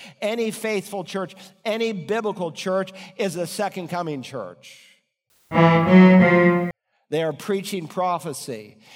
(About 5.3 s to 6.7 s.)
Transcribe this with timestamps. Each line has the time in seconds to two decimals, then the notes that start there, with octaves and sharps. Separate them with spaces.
5.53 E3
5.87 F#3
6.21 F3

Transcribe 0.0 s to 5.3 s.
any faithful church, any biblical church is a second coming church.